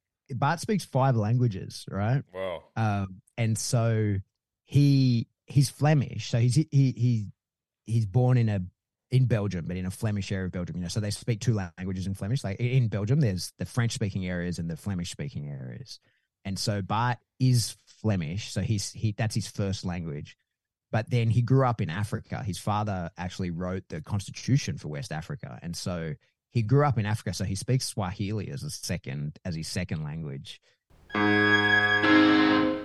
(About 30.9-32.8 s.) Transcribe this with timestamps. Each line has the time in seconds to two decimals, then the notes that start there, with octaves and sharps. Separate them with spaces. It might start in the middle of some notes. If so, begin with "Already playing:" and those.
31.15 G#2 G#6
32.04 D#2 C4 D#4 E6